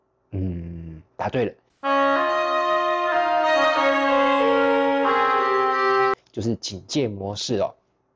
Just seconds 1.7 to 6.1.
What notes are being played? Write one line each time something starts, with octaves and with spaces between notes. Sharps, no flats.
C#4 D#5
F4
F4
D#4 F5
D#4 D#5
C#4
D#4
C#4 C#5
C5
A#4
C4 G#4
G4
G4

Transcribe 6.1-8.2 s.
就是警戒模式哦。